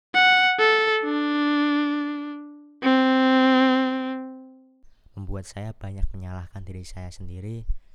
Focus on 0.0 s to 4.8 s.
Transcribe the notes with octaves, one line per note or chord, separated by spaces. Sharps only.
F#5
A4
D4
C4